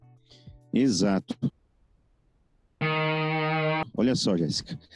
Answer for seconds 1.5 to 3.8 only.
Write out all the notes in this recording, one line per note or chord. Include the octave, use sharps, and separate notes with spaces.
D#3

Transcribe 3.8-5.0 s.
Olha só, Jéssica.